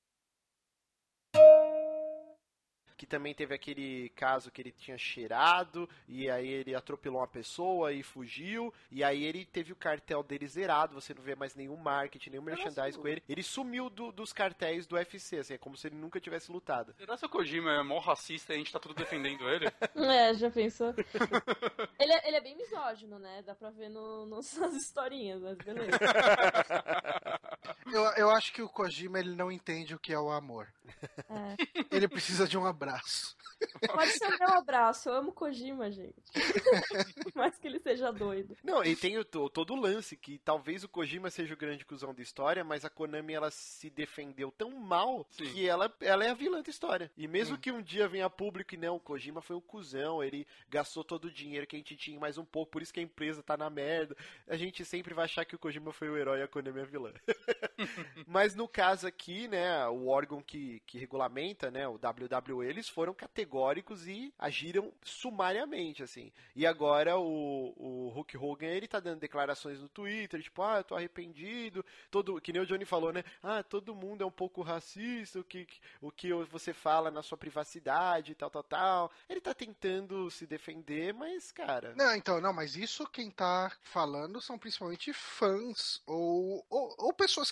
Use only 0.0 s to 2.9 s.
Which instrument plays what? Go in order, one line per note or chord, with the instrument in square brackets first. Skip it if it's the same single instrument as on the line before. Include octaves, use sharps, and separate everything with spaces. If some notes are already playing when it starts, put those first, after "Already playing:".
[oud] D#4 D#5 E5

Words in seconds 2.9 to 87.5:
Que também teve aquele caso que ele tinha cheirado e aí ele atropelou uma pessoa e fugiu. E aí ele teve o cartel dele zerado. Você não vê mais nenhum marketing, nenhum merchandise com ele. Ele sumiu do, dos cartéis do UFC, assim, é como se ele nunca tivesse lutado. Será que o Kojima é mó racista e a gente tá tudo defendendo ele? é, já pensou? ele, é, ele é bem misógino, né? Dá pra ver no, nas historinhas, mas beleza. eu, eu acho que o Kojima ele não entende o que é o amor. É. Ele precisa de um abraço. Pode ser o meu abraço. Eu amo Kojima, gente. Mais que ele seja doido. Não, e tem o, todo o lance que talvez o Kojima seja o grande cuzão da história, mas a Konami ela se defendeu tão mal Sim. que ela, ela é a vilã da história. E mesmo Sim. que um dia venha público e não, o Kojima foi um cuzão, ele gastou todo o dinheiro que a gente tinha mais um pouco, por isso que a empresa tá na merda. A gente sempre vai achar que o Kojima foi o herói e a Konami é a vilã. mas no caso aqui, né, o órgão que, que regulamenta, né, o WWE, eles foram categóricos e agiram sumariamente, assim. E agora o, o Hulk Hogan, ele tá dando declarações no Twitter, tipo, ah, eu tô arrependido, todo, que nem o Johnny falou, né, ah, todo mundo é um pouco racista, o que, o que você fala na sua privacidade, tal, tal, tal. Ele tá tentando se defender, mas, cara... Não, então, não, mas isso quem tá falando são principalmente fãs ou, ou, ou pessoas